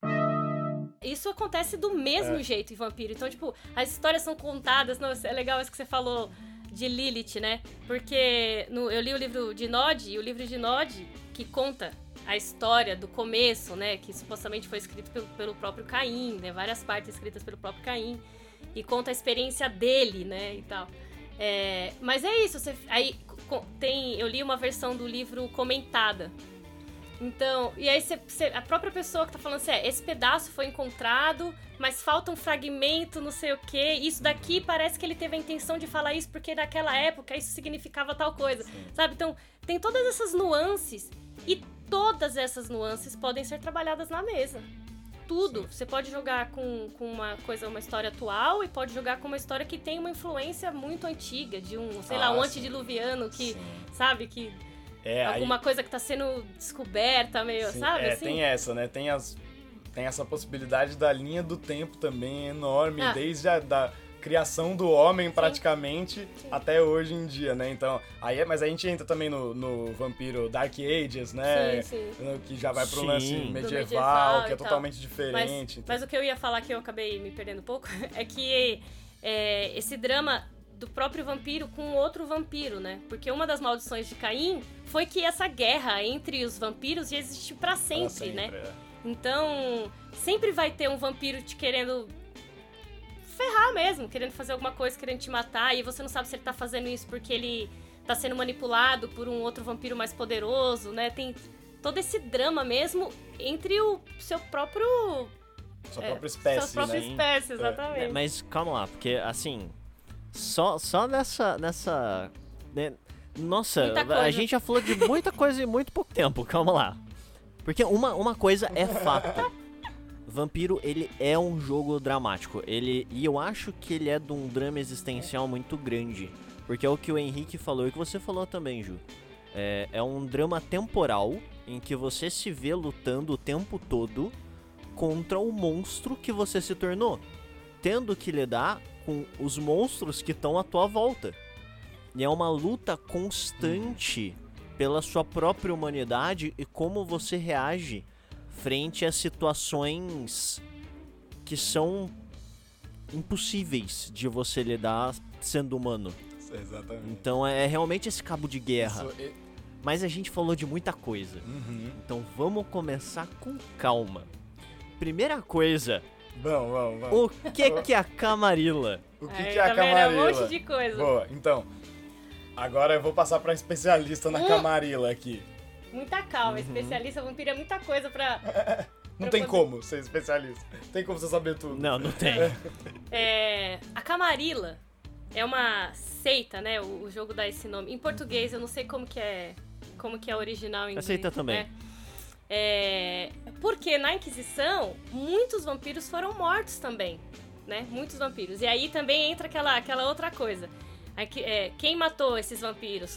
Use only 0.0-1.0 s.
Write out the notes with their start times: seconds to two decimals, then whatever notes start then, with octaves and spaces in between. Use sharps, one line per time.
0.03 D3 F3 A3 D#5 E5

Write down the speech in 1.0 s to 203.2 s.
É, isso acontece do mesmo É. jeito em Vampiro. Então, tipo, as histórias são contadas. Não, é legal isso que você falou de Lilith, né? Porque no- eu li o livro de Nod, e o livro de Nod, que conta a história do começo, né? Que supostamente foi escrito pelo, pelo próprio Caim, né? Várias partes escritas pelo próprio Caim. E conta a experiência dele, né? E tal. É, mas é isso, você, aí tem, eu li uma versão do livro comentada. Então, e aí você, você- a própria pessoa que tá falando assim, é, esse pedaço foi encontrado, mas falta um fragmento, não sei o quê. Isso daqui parece que ele teve a intenção de falar isso porque naquela época isso significava tal coisa, sabe? Então, tem todas essas nuances e todas essas nuances podem ser trabalhadas na mesa. Tudo. Você pode jogar com, com uma coisa, uma história atual e pode jogar com uma história que tem uma influência muito antiga, de um, sei lá, Ah, um sim. antediluviano que, Sim. sabe, que É, aí- alguma coisa que tá sendo descoberta, meio, Sim, sabe? é, assim? tem essa, né? Tem, as, tem essa possibilidade da linha do tempo também enorme, Ah. desde a da criação do homem praticamente até hoje em dia, né? Então, aí é, mas a gente entra também no, no vampiro Dark Ages, né? Sim, sim. No- Que já vai pro Sim. lance medieval, medieval que é tal. totalmente Mas, diferente. mas o que eu ia falar que eu acabei me perdendo um pouco é que é, esse drama do próprio vampiro com outro vampiro, né? Porque uma das maldições de Caim foi que essa guerra entre os vampiros ia existir pra Pra sempre, né? é. Então, sempre vai ter um vampiro te querendo ferrar mesmo, querendo fazer alguma coisa, querendo te matar, e você não sabe se ele tá fazendo isso porque ele tá sendo manipulado por um outro vampiro mais poderoso, né? Tem todo esse drama mesmo entre o seu próprio. Sua é, própria espécie, sua própria né? espécie, exatamente. É, mas calma lá, porque assim, só, só nessa. nessa né, nossa, a gente já falou de muita coisa em muito pouco tempo, calma lá. Porque uma, uma coisa é fato. Vampiro, ele é um jogo dramático. Ele, e eu acho que ele é de um drama existencial muito grande. Porque é o que o Henrique falou e que você falou também, Ju. É, é um drama temporal em que você se vê lutando o tempo todo contra o monstro que você se tornou, tendo que lidar com os monstros que estão à tua volta. E é uma luta constante pela sua própria humanidade e como você reage frente a situações que são impossíveis de você lidar sendo humano. Exatamente. Então é realmente esse cabo de guerra. Isso, e- Mas a gente falou de muita coisa. Uhum. Então vamos começar com calma. Primeira coisa, Vamos, vamos, vamos. o que que é a Camarilla? O que, Aí, que é a? É camarila? um monte de coisa. Boa, então. Agora eu vou passar pra especialista na Hum. camarila aqui. Muita calma, especialista vampiro é muita coisa pra. Não Pra tem poder- como ser especialista. Tem como você saber tudo. Não, não tem. É, a Camarilla é uma seita, né? O, o jogo dá esse nome. Em português, eu não sei como que é, como que é original em inglês. Aceita também. né? É, porque na Inquisição, muitos vampiros foram mortos também, né? Muitos vampiros. E aí também entra aquela, aquela outra coisa. Aqui, é, quem matou esses vampiros?